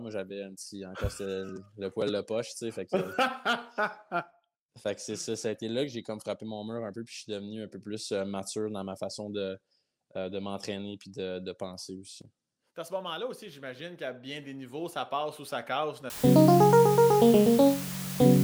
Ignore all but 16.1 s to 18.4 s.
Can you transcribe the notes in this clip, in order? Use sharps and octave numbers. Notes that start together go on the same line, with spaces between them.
C#3 F#3 B3
D#4
F4
G#4
A#4
G#4
A#4
G#4
A#3
G#3
A#3
C#4
C#3 F#3 B3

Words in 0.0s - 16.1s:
Moi, j'avais un petit, encore le poil de poche, tu sais. Fait que, fait que c'est ça. Ça a été là que j'ai comme frappé mon mur un peu, puis je suis devenu un peu plus euh, mature dans ma façon de, euh, de m'entraîner puis de, de, penser aussi. À ce moment-là aussi, j'imagine qu'à bien des niveaux, ça passe ou ça casse, ne